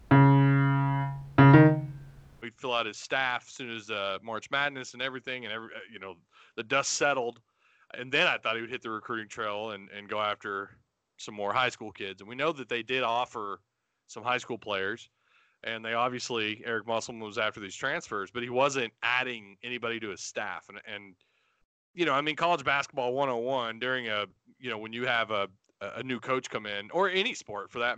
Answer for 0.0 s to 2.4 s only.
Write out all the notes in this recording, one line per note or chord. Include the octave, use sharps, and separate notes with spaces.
C#3
C#3
D#3